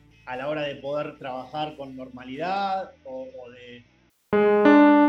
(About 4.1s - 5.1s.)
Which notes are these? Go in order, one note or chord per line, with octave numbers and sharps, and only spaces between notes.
G#3
D4